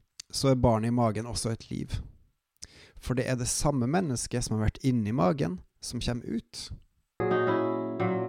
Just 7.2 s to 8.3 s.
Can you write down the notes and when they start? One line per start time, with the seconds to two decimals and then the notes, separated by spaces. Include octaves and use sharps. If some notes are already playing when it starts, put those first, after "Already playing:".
Already playing: A#2 F#3 G#4
7.30 D#4 F#4
7.47 C#4 E4
8.00 A#2 F#3